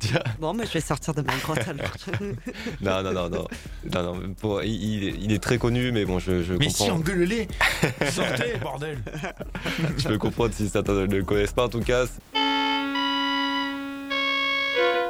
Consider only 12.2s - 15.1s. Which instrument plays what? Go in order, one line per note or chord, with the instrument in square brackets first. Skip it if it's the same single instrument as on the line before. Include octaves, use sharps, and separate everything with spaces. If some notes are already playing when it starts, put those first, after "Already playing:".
[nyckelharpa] C#4 [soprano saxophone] A4
[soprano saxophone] B5
C#5
[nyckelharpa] F4 B4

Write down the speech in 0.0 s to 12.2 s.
dire. Bon, mais je vais sortir de ma grotte alors. non, non, non, non. non, non pour- il, il- il est très connu, mais bon, je, je Mais si, comprends. engueulez Sortez, bordel je peux comprendre si certains ne le connaissent pas. En tout cas,